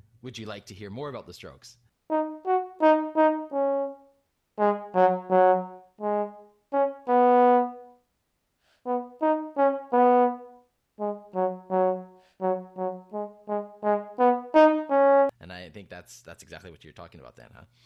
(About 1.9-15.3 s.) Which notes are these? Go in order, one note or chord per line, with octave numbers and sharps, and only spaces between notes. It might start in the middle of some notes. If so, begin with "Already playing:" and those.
D#4
F#4
D#4
D#4
C#4
G#3
F#3
F#3
G#3
C#4
B3
B3
D#4
C#4
B3
G#3
F#3
F#3
F#3
F#3
G#3
G#3
G#3
B3
D#4
C#4